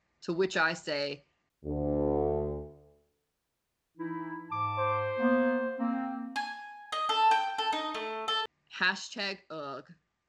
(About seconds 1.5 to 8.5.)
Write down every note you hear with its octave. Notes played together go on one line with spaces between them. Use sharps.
D2
E3 D#4 E4
G#2 A5 D6
C5
A#3 B3
A#3 C4
G#5
D#5
A4
G5
A4
D#4
A3
A4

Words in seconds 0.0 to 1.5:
To which i say